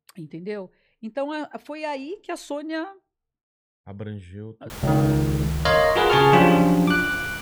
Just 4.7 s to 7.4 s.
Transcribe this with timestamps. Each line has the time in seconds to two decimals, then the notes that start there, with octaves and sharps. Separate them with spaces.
4.83 C#2 D#3
5.65 A#4 C#5 D#5 F5 C6
5.95 F4 F#4 G#4 A#4 B4
6.10 C#3 G#4 G#5 A5 C#6 F6
6.33 F3 F#3 C#4 D4 F4 G4
6.87 D6 F#6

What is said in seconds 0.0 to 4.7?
Entendeu? Então a- foi aí que a Sônia, Abrangeu tudo.